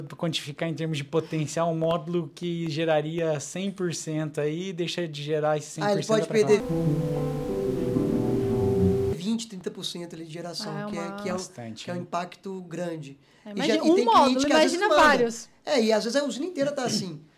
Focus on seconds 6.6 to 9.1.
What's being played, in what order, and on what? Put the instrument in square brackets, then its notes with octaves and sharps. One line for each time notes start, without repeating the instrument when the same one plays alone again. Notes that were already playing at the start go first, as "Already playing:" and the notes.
Already playing: [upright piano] B3 C4
[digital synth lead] E3
D3
[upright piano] B3
C4
B3
G3
[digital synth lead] C3 [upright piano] F#3
[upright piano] E3
[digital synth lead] B2
[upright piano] C3
[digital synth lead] A2 [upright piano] D3
[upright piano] B2
C3
B2
[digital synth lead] G2 [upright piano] C3
[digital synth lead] F#2